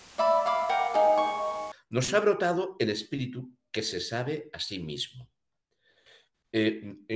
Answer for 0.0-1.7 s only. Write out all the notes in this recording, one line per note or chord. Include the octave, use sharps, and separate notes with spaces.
D5 E5 B5
F5 B5 D6
A#4 F#5 G5
D#4 G#4
C#6